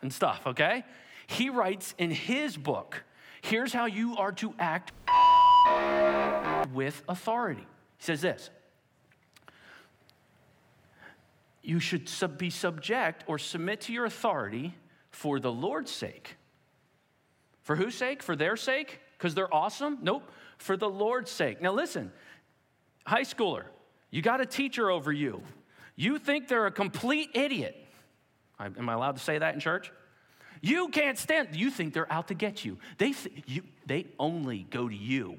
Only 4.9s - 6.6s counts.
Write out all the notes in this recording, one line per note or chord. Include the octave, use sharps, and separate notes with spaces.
A5 B5
C#2 D#5
D#2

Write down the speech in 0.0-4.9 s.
and stuff, okay? He writes in his book, here's how you are to act